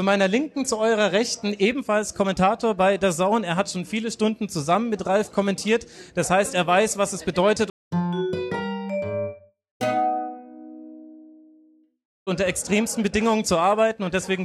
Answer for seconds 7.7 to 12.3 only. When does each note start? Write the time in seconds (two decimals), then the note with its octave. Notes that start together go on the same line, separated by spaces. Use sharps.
7.92 F3
8.13 F#4
8.33 B4
8.51 G3 A#4 A#5
8.89 D5
9.02 G#2
9.81 B3 D#4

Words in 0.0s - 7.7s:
meiner Linken, zu eurer Rechten, ebenfalls Kommentator bei der Zone. Er hat schon viele Stunden zusammen mit Ralf kommentiert. Das heißt, er weiß, was es bedeutet,